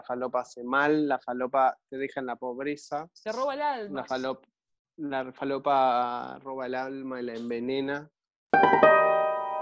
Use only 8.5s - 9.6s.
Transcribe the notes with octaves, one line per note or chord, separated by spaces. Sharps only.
G5
B5
A#5
D#5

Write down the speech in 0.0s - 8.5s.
falopa hace mal, la falopa te deja en la pobreza, Te roba el alma. la falopa, la falopa roba el alma y la envenena.